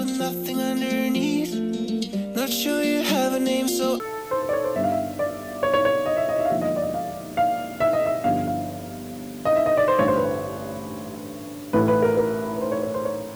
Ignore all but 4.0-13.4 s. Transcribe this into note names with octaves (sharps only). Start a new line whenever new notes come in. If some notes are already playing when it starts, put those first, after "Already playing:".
Already playing: A4
C5
C5
D5
C#5
C5
G1 G2 D#3 E5
F5
E5
D5
C#5
C#5
C#5
D#5
E5
D#5
E5
F5
E1 D#2 D3 F3 E5
D#5
D5
D#5
F5
F5
E5
D#5
E5
G1 G2 D3 F3 F5
F5
D#5
E5
D#5
D5
C5
A1 G2 D3 C#5
C5
B4
C5
A1 A2 E3 B4
B4
A#4
A#4
B4
C5
C#5
C#5
C5
C#5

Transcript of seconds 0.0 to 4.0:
with nothing underneath. Not sure you have a name, so